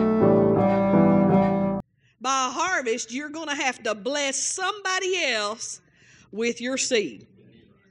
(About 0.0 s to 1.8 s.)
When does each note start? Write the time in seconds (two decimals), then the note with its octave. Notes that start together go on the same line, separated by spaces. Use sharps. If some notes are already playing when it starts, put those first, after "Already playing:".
Already playing: B1 A3
0.20 A2 E3 G3 D4
0.56 A1 G3
0.93 G2 E3 B3 E4
1.29 A1 G3